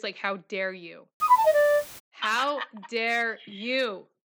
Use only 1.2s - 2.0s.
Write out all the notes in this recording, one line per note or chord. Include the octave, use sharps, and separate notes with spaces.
D#6
B5
A5
D#5
D5